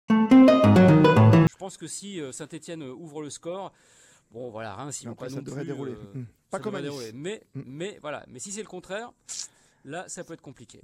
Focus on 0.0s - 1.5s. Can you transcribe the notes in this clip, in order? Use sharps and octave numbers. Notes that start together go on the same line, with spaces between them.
A3
C4
D#5
G#2
F#3
D#3
B4
A2
E3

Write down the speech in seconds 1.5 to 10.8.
Je pense que si euh, Saint-Etienne ouvre le score, bon voilà, Reims ils vont pas ça non devrait plus, dérouler. euh, Mm. ça Pas comme à devrait Nice. dérouler. Mais Mm. mais voilà, mais si c'est le contraire, là ça peut être compliqué.